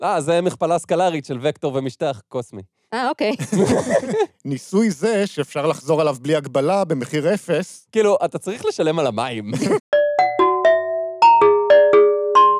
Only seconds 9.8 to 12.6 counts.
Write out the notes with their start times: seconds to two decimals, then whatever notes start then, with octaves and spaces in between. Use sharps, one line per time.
9.93 D5
10.19 F#5
10.39 F#4
10.65 E5
11.22 A#5
11.42 G#4
11.70 D5
11.93 G#4
12.35 C6